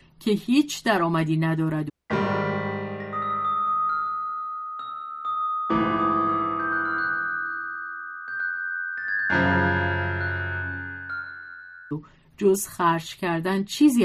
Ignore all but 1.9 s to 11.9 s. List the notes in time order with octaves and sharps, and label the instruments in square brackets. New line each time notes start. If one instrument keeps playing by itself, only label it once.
[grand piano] G#2 D#3 G3 [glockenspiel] B6
[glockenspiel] A#6
D#6
E6
D#6
D#6
F6
E6
D#6
[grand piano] A#1 G#2 E3 A3 [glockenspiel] D6
[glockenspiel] D#6
E6
G6
F#6
F6
F#6
G6
F#6
A6
G#6
G6
[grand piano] F#2 C#3 F3 [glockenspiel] F#6
[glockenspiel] F#6
F6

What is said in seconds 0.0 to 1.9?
که هیچ درآمدی ندارد